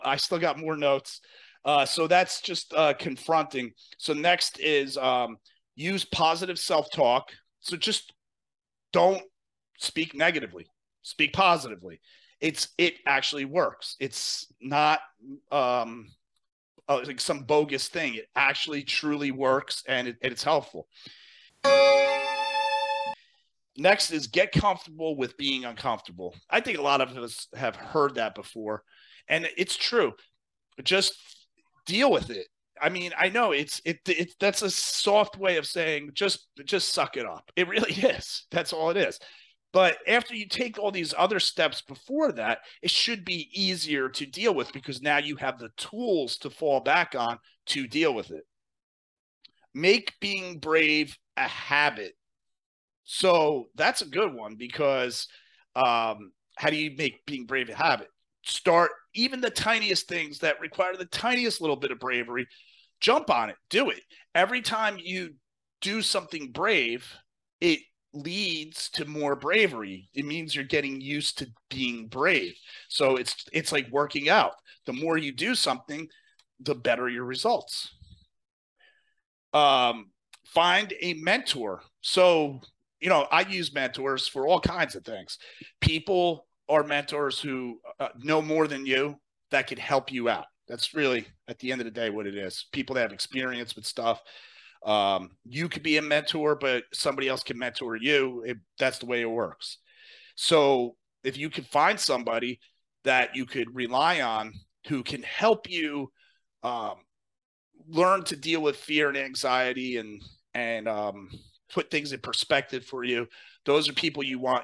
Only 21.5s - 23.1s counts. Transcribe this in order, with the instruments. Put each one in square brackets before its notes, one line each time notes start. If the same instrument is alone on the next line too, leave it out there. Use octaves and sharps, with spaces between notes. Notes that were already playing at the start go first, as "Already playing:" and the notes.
[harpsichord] C#4 [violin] G#4 D6
[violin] A5